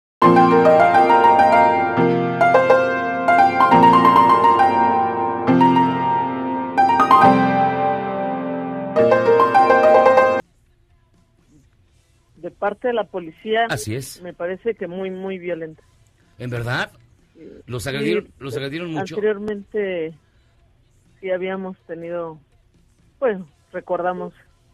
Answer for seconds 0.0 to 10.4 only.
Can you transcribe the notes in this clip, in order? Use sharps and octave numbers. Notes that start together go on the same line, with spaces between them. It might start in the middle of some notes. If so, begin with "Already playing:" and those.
A#2 F3 C4 C6
G5
A#4
D#5
F5
G5
A#5
A#5
G5
F5
C3 F3 A#3
F5
C5
C5
F5
G5
C6
A#2 F3 C4 A#5
A#5
C6
C6
C6
C6
A#5
G5
C3 F3 C4
A#5
A#5
G5
A#5
D#6
C6
F2 C3 G3 C4 G5
A#2 A#3 D#5
C5
A#4
C6
G5
C5
D#5
C5
C5
C5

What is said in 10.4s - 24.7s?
De parte de la policía, Así es. me parece que muy, muy violenta. ¿En verdad? ¿Los agredieron, Sí, los agredieron mucho? Anteriormente sí habíamos tenido, bueno, recordamos